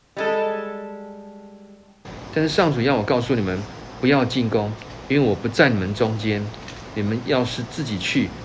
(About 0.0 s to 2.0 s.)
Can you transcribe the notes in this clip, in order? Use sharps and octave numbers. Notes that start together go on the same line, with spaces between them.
G3 G#3 A4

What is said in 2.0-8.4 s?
但是上主要我告诉你们不要进攻。因为我不在你们中间，你们要是自己去，